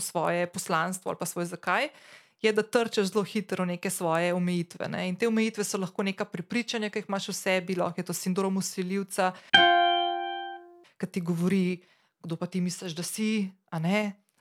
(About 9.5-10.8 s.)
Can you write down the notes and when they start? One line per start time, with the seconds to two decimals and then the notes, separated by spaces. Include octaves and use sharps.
9.54 F4 F#5 G5